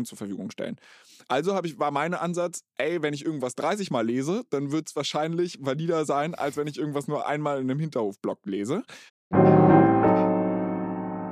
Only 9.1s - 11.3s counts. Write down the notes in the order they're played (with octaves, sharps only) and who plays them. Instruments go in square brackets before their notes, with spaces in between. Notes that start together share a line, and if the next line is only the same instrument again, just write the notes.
[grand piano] A1 A2 G3 C4 [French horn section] D#3 F#3
[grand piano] A1 A2 G3 C4
F#3 C4 D#4 A4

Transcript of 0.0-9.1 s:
zur Verfügung stellen. Also habe ich, war mein Ansatz, ey, wenn ich irgendwas 30 Mal lese, dann wird es wahrscheinlich valider sein, als wenn ich irgendwas nur einmal in einem Hinterhofblog lese.